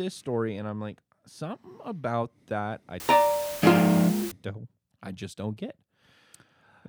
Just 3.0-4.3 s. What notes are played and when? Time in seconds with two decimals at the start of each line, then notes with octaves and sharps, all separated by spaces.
3.09 D5 A#5
3.63 F3 G#3 A#3 D#4 F4 D5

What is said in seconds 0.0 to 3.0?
this story and I'm like something about that I